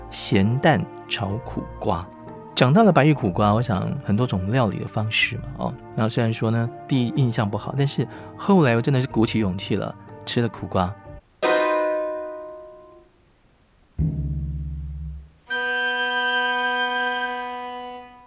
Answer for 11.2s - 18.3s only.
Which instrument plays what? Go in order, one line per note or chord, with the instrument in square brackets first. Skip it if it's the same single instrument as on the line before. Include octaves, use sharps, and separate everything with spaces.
[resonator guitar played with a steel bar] D#4 F4 F#4 B4 C5 D#5
[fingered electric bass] C#2 D#3 C#4
[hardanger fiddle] B3 [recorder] G6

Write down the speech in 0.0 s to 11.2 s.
咸蛋炒苦瓜。讲到了白玉苦瓜，我想很多种料理的方式嘛，哦，那虽然说呢，第一印象不好，但是后来我真的是鼓起勇气了，吃了苦瓜，